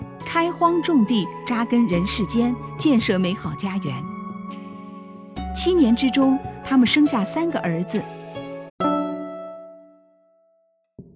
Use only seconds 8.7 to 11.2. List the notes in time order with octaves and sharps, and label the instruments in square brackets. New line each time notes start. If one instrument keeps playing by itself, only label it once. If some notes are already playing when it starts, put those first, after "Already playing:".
[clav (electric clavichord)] F#3 D4 [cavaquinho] E5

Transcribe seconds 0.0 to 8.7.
开荒种地，扎根人世间，建设美好家园。七年之中，他们生下三个儿子。